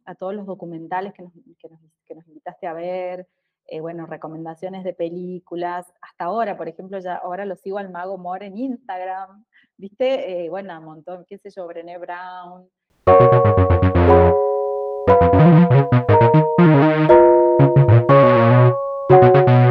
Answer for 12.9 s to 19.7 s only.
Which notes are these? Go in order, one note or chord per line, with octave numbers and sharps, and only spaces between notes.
F#2 A#4 C#5 F#5 C#6
B2
B2
G#2
F#2
F2
F#2
F2
G#4 C#5 F#5 B5
F#2 B4 F5 B5
F2
F#2
D#3
F3
D#3
F3
B2
C#3
B2
G#2 A#4 D#5 A#5
A#2
D#3
F3
D#3
C#3
D#3
F4 B4 D#5 A#5
C#3
C#3
G#2
A#2
C#3 C#5 G#5 C#6
B2
A#2
B2
C#3 F#4 C#5 F#5
B2
C#3
B2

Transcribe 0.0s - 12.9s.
todos los documentales que nos, que nos, invitaste a ver, eh, bueno, recomendaciones de películas, hasta ahora, por ejemplo, ya ahora lo sigo al Mago More en Instagram, ¿viste? Eh, bueno, un montón, qué sé yo, Brené Brown,